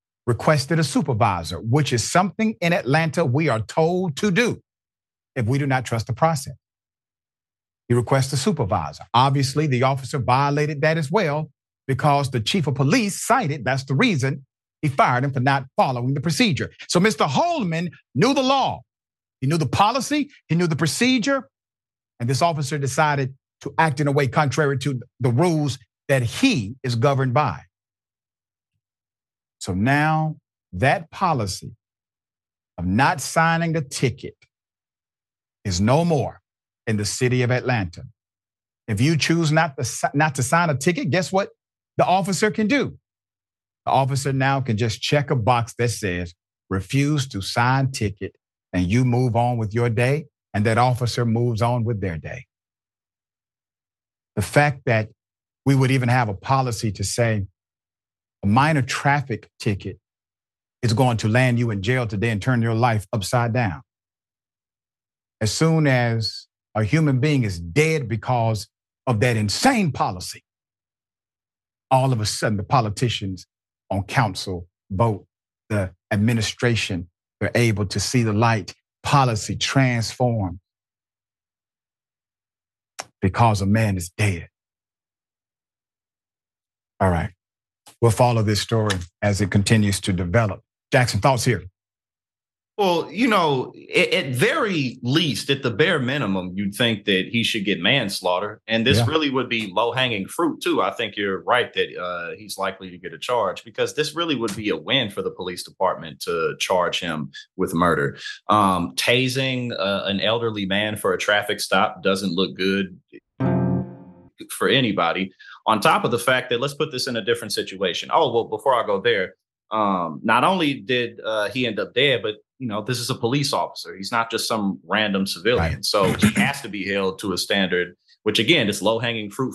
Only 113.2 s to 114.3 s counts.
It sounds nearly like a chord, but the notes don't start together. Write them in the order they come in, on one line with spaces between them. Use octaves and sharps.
C3 F#2 F3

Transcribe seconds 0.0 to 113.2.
requested a supervisor, which is something in Atlanta we are told to do if we do not trust the process. He requests a supervisor. Obviously, the officer violated that as well because the chief of police cited that's the reason he fired him for not following the procedure. So Mr. Hollman knew the law, he knew the policy, he knew the procedure, and this officer decided to act in a way contrary to the rules that he is governed by. So now that policy of not signing the ticket is no more in the city of Atlanta. If you choose not to, not to sign a ticket, guess what the officer can do? The officer now can just check a box that says refuse to sign ticket and you move on with your day and that officer moves on with their day. The fact that we would even have a policy to say a minor traffic ticket is going to land you in jail today and turn your life upside down. As soon as a human being is dead because of that insane policy, all of a sudden the politicians on council vote, the administration, they're able to see the light, policy transform because a man is dead. All right. We'll follow this story as it continues to develop. Jackson, thoughts here? Well, you know, at, at, very least, at the bare minimum, you'd think that he should get manslaughter, and this yeah. really would be low hanging fruit too. I think you're right that uh, he's likely to get a charge because this really would be a win for the police department to charge him with murder. Um, tasing uh, an elderly man for a traffic stop doesn't look good